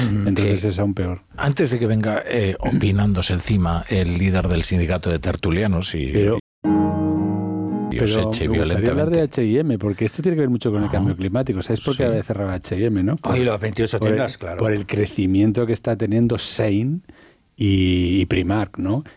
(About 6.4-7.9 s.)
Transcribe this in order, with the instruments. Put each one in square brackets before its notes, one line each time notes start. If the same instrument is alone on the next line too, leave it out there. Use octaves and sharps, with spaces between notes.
[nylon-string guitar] F#2 D#3 G#3 D#4
G#2 F#3 A#3
B2 G#3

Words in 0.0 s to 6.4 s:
Entonces Eh, es aún peor. Antes de que venga eh, opinándose encima el líder del sindicato de tertulianos y, Pero,